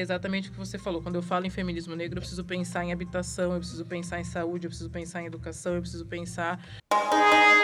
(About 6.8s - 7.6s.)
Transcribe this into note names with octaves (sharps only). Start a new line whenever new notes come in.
G#3
D#4 G#4
D#4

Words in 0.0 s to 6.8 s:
exatamente o que você falou. Quando eu falo em feminismo negro, eu preciso pensar em habitação, eu preciso pensar em saúde, eu preciso pensar em educação, eu preciso pensar